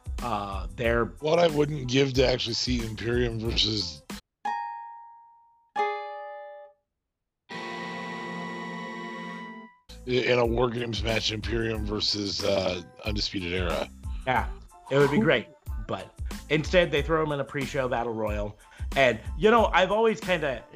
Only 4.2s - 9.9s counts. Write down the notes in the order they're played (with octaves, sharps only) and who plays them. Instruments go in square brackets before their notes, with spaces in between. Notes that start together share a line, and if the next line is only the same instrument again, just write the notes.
[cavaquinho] G#5 A#5
G#4 D5 G#5
[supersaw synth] F3 C#6 A#6 [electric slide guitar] A3 A#3 G4 [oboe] B5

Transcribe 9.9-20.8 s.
in a War Games match, Imperium versus uh, Undisputed Era. Yeah, it would be great. But instead, they throw him in a pre-show battle royal. And you know, I've always kind of